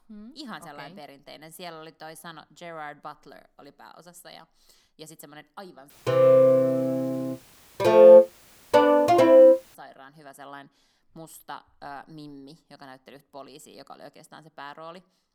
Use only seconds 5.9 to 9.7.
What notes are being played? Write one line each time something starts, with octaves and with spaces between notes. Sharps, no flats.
C3 E3
G3
F3 A3
B3 D4
F4
C4 E4